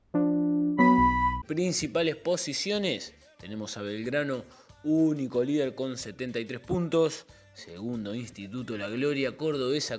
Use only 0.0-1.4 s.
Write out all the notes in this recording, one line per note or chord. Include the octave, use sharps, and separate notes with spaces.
F3 D4
F#3 B3 B5 B6
B1